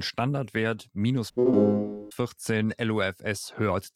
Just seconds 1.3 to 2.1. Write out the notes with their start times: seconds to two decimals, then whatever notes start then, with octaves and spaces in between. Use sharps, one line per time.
1.38 B2
1.45 C3
1.52 G#2